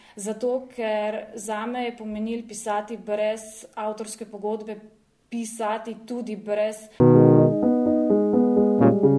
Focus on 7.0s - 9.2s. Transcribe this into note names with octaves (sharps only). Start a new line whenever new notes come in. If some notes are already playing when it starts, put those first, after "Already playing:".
Already playing: B2 D#3 B3
G#3
D#4
B3
D#4
G#3
B3
G#3
A#2 C#3 G3
C#3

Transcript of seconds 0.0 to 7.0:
Zato, ker za me je pomenil pisati brez avtorske pogodbe pisati tudi brez